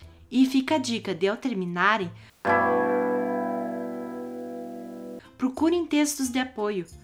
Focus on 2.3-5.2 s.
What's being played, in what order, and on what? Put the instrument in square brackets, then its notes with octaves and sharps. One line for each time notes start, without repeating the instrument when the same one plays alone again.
[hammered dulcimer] G2 B2 E4